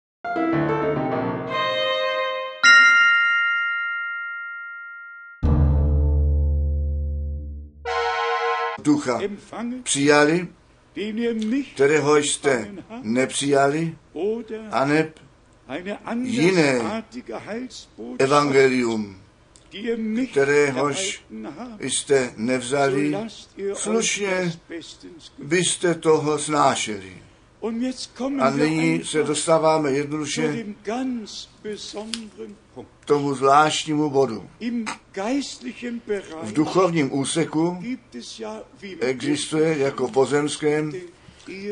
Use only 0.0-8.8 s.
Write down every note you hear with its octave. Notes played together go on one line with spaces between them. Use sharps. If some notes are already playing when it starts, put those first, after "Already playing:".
F5
E4
D2
A4
D#4
C3
A#1
C5 D#5
F6 A#6 C7 F7
D2 C#3
A#4 E5 F#5 G#5 C6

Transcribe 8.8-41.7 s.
ducha přijali, kterého jste nepřijali, oder a ne eine jiné evangelium, kteréhož jste nevzali, slušně byste toho snášeli. A nyní se dostáváme jednoduše k tomu zvláštnímu bodu. V duchovním úseku existuje jako pozemském,